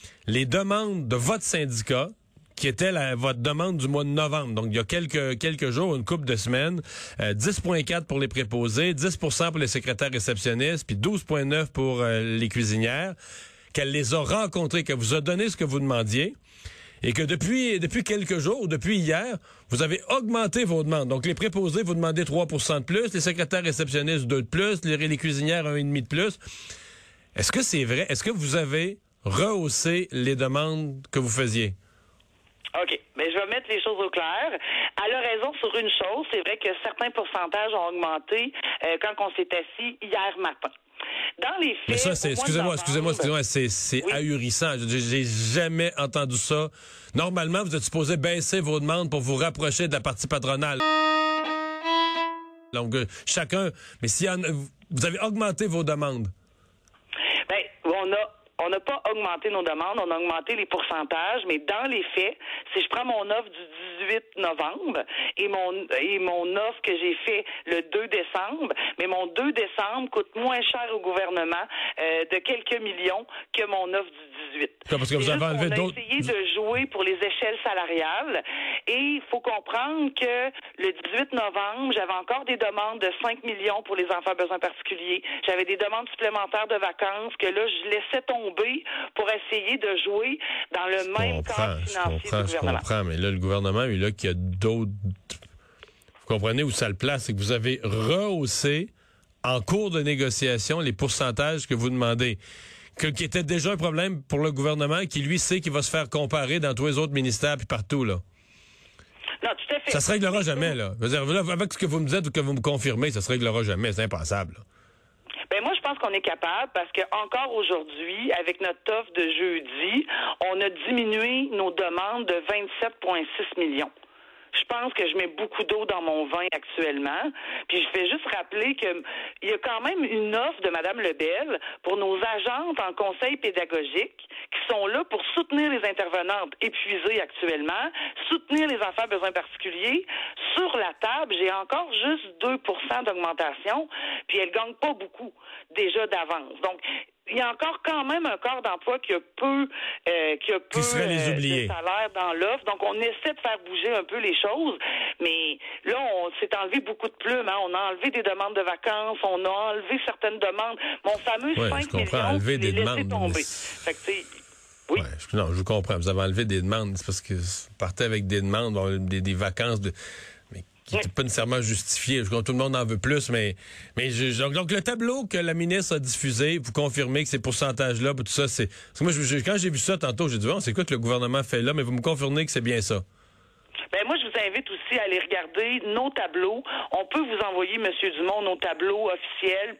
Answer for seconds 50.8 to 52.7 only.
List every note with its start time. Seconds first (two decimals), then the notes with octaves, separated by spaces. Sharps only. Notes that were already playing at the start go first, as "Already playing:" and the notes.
Already playing: D#4
51.46 D#4
51.83 E4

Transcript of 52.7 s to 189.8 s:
Donc, euh, chacun, mais si vous avez augmenté vos demandes. Ben, on a on n'a pas augmenté nos demandes, on a augmenté les pourcentages, mais dans les faits, si je prends mon offre du 18 novembre et mon et mon offre que j'ai fait le 2 décembre, mais mon 2 décembre coûte moins cher au gouvernement euh, de quelques millions que mon offre du 18. parce que vous avez enlevé On a essayé de jouer pour les échelles salariales et il faut comprendre que le 18 novembre, j'avais encore des demandes de 5 millions pour les enfants à besoins particuliers. J'avais des demandes supplémentaires de vacances que là, je laissais tomber pour essayer de jouer dans le même cadre financier du gouvernement. Je comprends, mais là, le gouvernement, il là qu'il y a d'autres... Vous comprenez où ça le place? C'est que vous avez rehaussé en cours de négociation les pourcentages que vous demandez. Que, qui était déjà un problème pour le gouvernement, qui lui sait qu'il va se faire comparer dans tous les autres ministères puis partout, là. Non, tout à fait. Ça se réglera jamais, là. Avec ce que vous me dites ou que vous me confirmez, ça se réglera jamais. C'est impensable. Ben moi, je pense qu'on est capable parce que encore aujourd'hui, avec notre offre de jeudi, on a diminué nos demandes de 27,6 millions je pense que je mets beaucoup d'eau dans mon vin actuellement. Puis je fais juste rappeler que il y a quand même une offre de Mme Lebel pour nos agentes en conseil pédagogique qui sont là pour soutenir les intervenantes épuisées actuellement, soutenir les enfants à besoins particuliers. Sur la table, j'ai encore juste 2% d'augmentation, puis elles gagnent pas beaucoup déjà d'avance. Donc, il y a encore quand même un corps d'emploi qui a peu, euh, qui a peu les euh, de salaire dans l'offre. Donc, on essaie de faire bouger un peu les choses, mais là, on s'est enlevé beaucoup de plumes. Hein. On a enlevé des demandes de vacances, on a enlevé certaines demandes. Mon fameux ouais, 5 je comprends, millions, enlever des demandes. tomber. Fait que, oui. Ouais, je, non, je comprends. Vous avez enlevé des demandes. C'est parce que vous partez avec des demandes, des, des vacances de qui n'était pas nécessairement justifié. Je tout le monde en veut plus, mais mais donc, le tableau que la ministre a diffusé, vous confirmez que ces pourcentages-là, tout ça, c'est moi quand j'ai vu ça tantôt, j'ai dit bon, c'est quoi que le gouvernement fait là, mais vous me confirmez que c'est bien ça. Ben moi, je vous invite aussi à aller regarder nos tableaux. On peut vous envoyer, Monsieur Dumont, nos tableaux officiels.